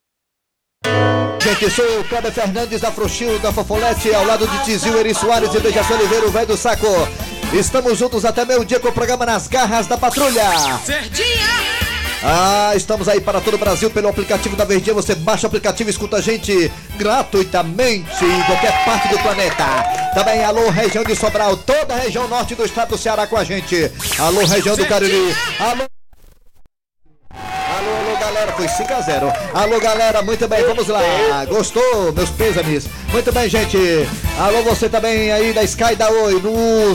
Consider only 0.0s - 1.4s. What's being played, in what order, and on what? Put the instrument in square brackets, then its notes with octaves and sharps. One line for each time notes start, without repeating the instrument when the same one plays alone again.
[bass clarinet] G#2 [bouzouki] A3 B3 C#4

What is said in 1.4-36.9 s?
gente. Sou o Kleber Fernandes da Frouxinho da Fofolete, ao lado de Tizil Eri Soares e Dejaci Oliveira, o velho do saco. Estamos juntos até meio dia com o programa Nas Garras da Patrulha. Ah, estamos aí para todo o Brasil pelo aplicativo da Verdinha. Você baixa o aplicativo e escuta a gente gratuitamente em qualquer parte do planeta. Também alô, região de Sobral, toda a região norte do estado do Ceará com a gente. Alô, região do Cariri. Alô. Galera, foi 5 a 0 Alô, galera, muito bem, vamos lá. Gostou? Meus pêsames. Muito bem, gente. Alô, você também aí da Sky da Oi, no